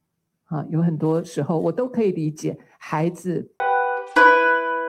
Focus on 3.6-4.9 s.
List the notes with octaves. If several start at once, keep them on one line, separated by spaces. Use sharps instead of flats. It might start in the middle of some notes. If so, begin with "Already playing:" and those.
Already playing: G4 B4 F#5
E4 B4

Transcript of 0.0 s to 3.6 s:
啊，有很多时候我都可以理解孩子。